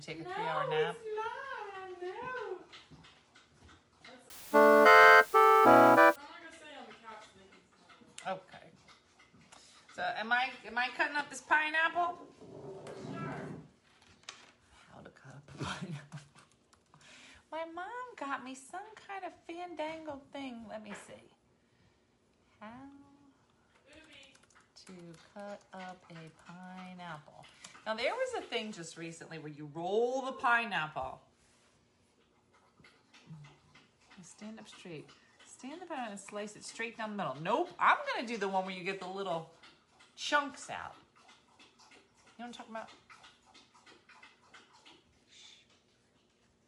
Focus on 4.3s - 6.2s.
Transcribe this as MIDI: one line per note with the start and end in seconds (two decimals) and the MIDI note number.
4.54 4.84 57
4.54 4.84 62
4.85 5.20 69
4.85 5.20 72
4.85 5.20 75
4.85 5.20 77
4.85 5.20 90
4.85 5.20 91
5.34 5.65 67
5.34 5.65 69
5.65 5.94 47
5.65 5.94 59
5.65 5.94 61
5.65 5.94 64
5.97 6.09 64
5.97 6.09 71
5.97 6.09 74
5.97 6.09 79